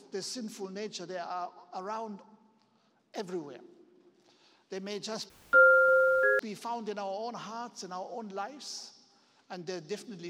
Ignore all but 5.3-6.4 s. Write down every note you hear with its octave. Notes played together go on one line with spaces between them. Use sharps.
C5 F6
C5
G#4 G#6